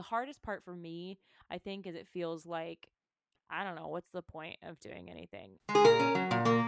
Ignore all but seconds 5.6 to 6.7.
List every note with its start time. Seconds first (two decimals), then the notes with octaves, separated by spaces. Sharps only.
5.69 G#3
5.75 G#4
5.84 A#2 A#4
5.99 C#4
6.15 F#3
6.31 A#2
6.45 A#3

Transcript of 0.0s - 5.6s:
hardest part for me, I think, is it feels like I don't know what's the point of doing anything.